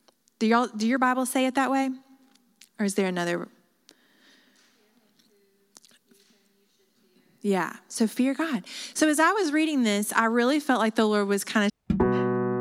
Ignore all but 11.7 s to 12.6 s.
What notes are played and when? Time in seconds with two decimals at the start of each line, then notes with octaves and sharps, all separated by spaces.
11.90 F#3
12.00 B2 G3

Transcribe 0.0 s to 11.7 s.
Do, y'all, do your Bible say it that way? Or is there another? Yeah, so fear God. So as I was reading this, I really felt like the Lord was kind of